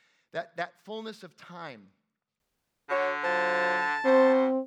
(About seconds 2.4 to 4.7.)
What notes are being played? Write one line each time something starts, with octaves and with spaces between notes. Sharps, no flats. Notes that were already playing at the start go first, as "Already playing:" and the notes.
D3 F#4 C#5
F#3 F4 C5 A5
B2 C4 C5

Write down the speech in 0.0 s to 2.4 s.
that, that fullness of time.